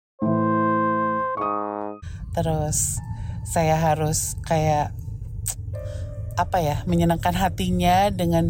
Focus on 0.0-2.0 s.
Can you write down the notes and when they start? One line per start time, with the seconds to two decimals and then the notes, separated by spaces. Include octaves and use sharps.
0.22 A2 E3 C5
1.37 G#2 C#6 D#6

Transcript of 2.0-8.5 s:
terus saya harus kayak apa ya menyenangkan hatinya dengan